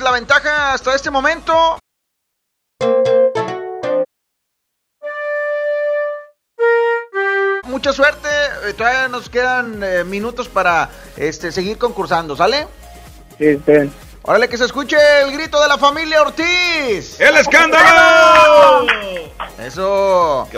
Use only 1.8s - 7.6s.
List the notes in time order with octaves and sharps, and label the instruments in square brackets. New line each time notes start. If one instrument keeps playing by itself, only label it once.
[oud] A#3 C4
A#3 C4
F#3 E4 A4
F#4
F3 C4 D4
[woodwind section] D5
A#4
G4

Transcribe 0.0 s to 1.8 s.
la ventaja hasta este momento.